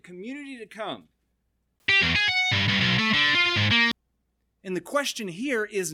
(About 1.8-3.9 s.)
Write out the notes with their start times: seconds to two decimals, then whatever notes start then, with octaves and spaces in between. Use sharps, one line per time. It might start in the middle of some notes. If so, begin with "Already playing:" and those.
1.89 G4
2.02 E2
2.15 G#4
2.28 F#5
2.51 G2
2.68 G2
2.80 B1
2.99 A3
3.13 D3
3.35 F4
3.56 G#2
3.71 A#3